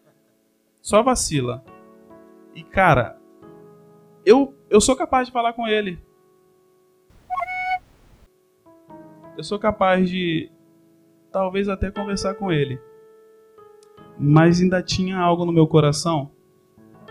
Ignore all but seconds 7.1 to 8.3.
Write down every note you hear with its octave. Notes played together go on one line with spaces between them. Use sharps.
F#5
C#6
F5
F#5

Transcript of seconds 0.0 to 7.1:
Só vacila. E, cara, eu, eu sou capaz de falar com ele.